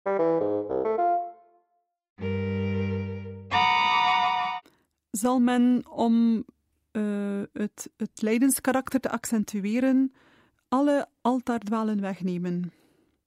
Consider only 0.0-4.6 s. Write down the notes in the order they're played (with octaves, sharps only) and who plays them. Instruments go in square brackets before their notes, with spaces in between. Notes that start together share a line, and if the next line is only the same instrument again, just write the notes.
[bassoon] G3
E3
G#2
C2
A3
F4
[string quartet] G2 A#4
F#5 A#5 B5 D6 D#6